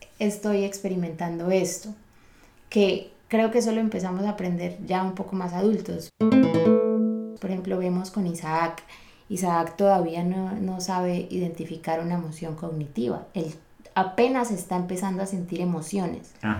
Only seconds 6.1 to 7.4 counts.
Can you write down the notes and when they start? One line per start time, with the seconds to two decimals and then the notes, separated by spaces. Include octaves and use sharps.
6.20 A3
6.32 C4
6.43 E3
6.54 E3
6.65 A3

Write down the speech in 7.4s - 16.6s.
Por ejemplo, vemos con Isaac Isaac todavía no, sabe identificar una emoción cognitiva. Apenas está empezando a sentir emociones.